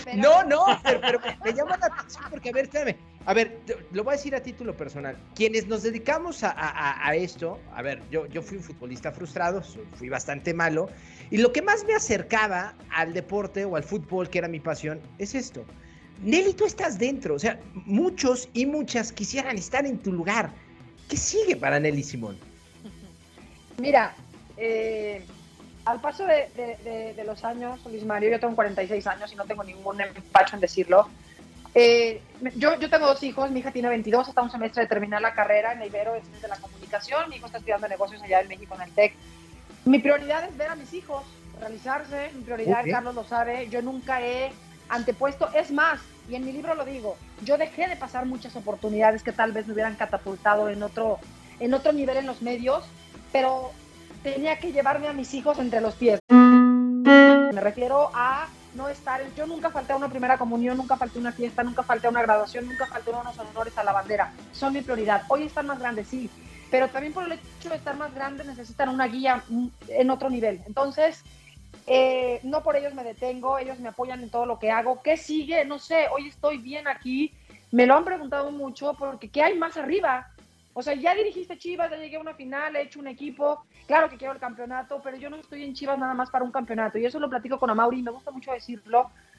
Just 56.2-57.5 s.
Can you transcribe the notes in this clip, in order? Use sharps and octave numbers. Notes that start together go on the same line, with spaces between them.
B3
C#4